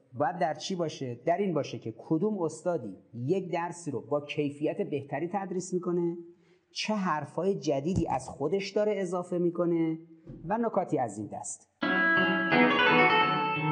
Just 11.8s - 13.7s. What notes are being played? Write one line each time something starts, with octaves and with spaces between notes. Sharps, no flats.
F#3 C#4 E4
F#3 C#4
E3 B3 D#4 G#4
C#5
B4
E3 B3 D#4 A4
F#4
A4
D#3 F#3 C#4
D#3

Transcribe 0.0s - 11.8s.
باید در چی باشه؟ در این باشه که کدوم استادی یک درسی رو با کیفیت بهتری تدریس می‌کنه چه حرفای جدیدی از خودش داره اضافه می‌کنه و نکاتی از این دست.